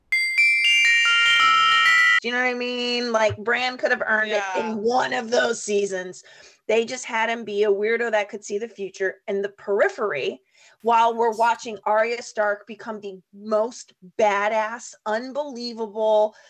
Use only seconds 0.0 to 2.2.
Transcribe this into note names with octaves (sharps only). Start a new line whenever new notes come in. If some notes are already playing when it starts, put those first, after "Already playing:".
C7
D7
F7
A#6
F6
G7
E6
A#6
B6
B6